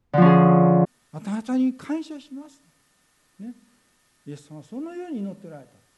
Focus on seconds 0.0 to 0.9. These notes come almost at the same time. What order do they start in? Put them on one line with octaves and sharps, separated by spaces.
D3 F3 C#4 G#4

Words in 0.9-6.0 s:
あなたに感謝します、ね、イエス様はそのように祈ってられ